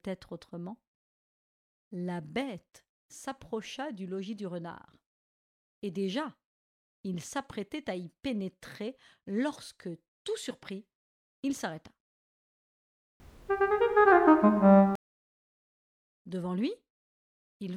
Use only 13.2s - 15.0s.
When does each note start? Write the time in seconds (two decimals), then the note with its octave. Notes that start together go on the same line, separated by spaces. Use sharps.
13.50 G4
13.60 G4
13.71 G#4
13.81 A#4
13.96 G#4
14.06 G4
14.12 F4
14.27 D#4
14.43 G#3
14.58 G3